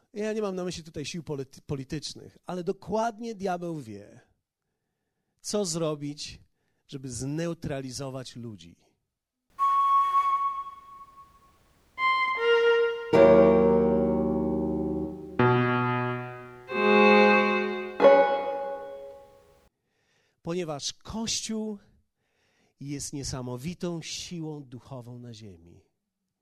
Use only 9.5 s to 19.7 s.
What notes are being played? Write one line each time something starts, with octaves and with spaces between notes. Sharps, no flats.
C#6
C6
A#4
D#2 F#3 E4 G4 A#4
B2
G#3 F#4 C5
G#4 B4 C#5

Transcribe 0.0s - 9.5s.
Ja nie mam na myśli tutaj sił polity politycznych, ale dokładnie diabeł wie, co zrobić, żeby zneutralizować ludzi.